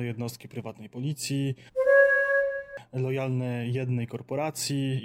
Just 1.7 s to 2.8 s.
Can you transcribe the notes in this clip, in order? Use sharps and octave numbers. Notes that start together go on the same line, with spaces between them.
C5
C#5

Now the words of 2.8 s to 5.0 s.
lojalne jednej korporacji